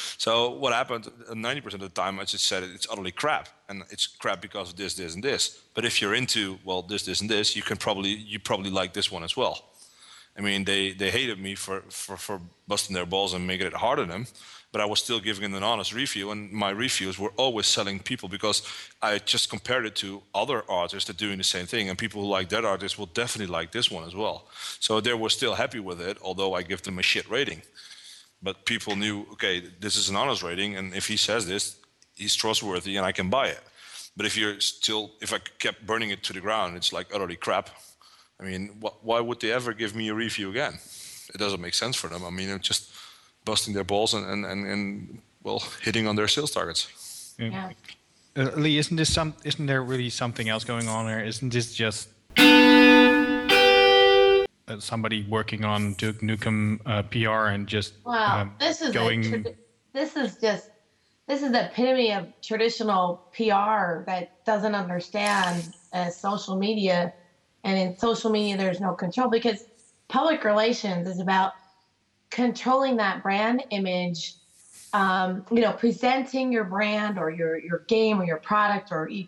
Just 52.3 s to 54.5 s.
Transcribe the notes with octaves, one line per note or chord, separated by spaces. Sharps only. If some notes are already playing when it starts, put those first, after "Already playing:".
B3 D4
G4 B4